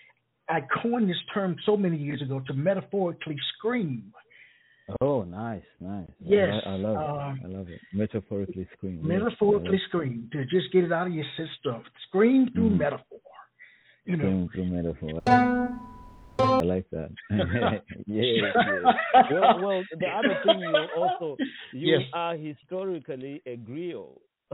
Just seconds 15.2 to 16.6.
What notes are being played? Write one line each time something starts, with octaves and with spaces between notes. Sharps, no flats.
B3
C4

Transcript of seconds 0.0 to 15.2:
I coined this term so many years ago to metaphorically scream. Oh, nice, nice. Yes, I, I love um, it. I love it. Metaphorically scream. Metaphorically love scream, to just get it out of your system. Scream through Mhm. metaphor. You know. Through metaphor.